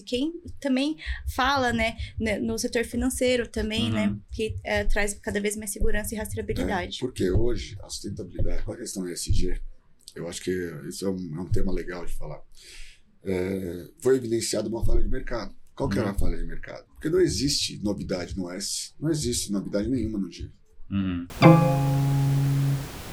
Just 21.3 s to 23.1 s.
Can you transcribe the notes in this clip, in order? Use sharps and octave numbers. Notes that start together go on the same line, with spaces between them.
C#3 E3 C5 F5 G#5 D6